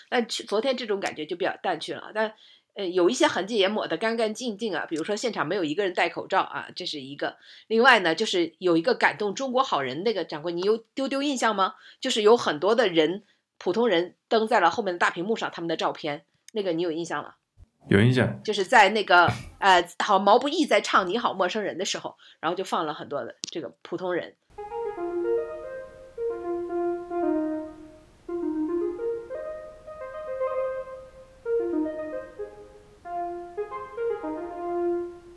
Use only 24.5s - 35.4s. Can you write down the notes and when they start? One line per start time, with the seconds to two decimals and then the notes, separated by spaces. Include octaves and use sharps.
24.58 G#4
24.71 A#4
24.85 G#4
24.97 F4
25.10 F4
25.24 A#4
25.37 D#5
25.50 D#5
25.63 C5
26.17 A#4
26.30 F4
26.44 F4
26.69 F4
27.10 F4
27.23 D#4
28.28 F4
28.42 D#4
28.55 D#4
28.68 F4
28.81 G#4
28.98 A#4
29.30 C5
29.35 D#5
29.87 D#5
30.01 C5
30.14 D#5
30.27 C5
30.40 C5
30.47 D#5
30.54 C5
31.45 A#4
31.60 F4
31.72 D#4
31.85 D#5
31.99 D#5
32.13 C5
32.39 G#4
33.05 F4
33.57 G#4
33.71 C5
33.97 A#4
34.10 G#4
34.23 D#4
34.37 F4
34.50 F4